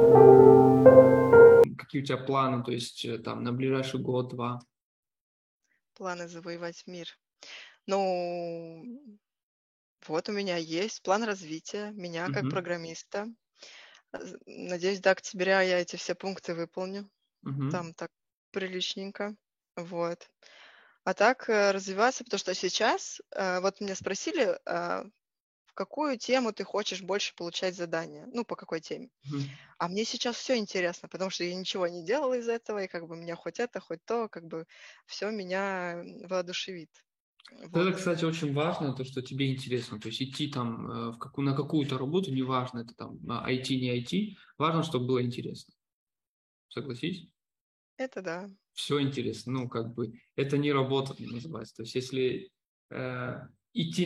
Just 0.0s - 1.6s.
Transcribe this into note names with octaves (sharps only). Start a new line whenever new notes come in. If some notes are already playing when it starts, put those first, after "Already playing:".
Already playing: C3 A#4
A4
G4
A4
C5
A#4